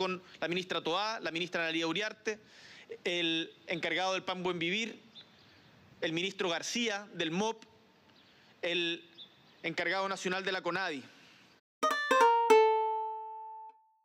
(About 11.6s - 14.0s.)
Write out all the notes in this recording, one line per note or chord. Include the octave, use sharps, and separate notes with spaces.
D#5
D5
C5
A#4
A4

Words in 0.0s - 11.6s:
con la ministra Toá, la ministra Analia Uriarte, el encargado del PAN Buen Vivir, el ministro García del MOP, el encargado nacional de la CONADI.